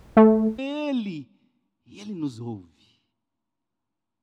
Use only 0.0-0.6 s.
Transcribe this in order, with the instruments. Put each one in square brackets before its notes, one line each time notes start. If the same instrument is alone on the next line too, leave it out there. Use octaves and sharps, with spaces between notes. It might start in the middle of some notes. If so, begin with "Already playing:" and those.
[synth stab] A3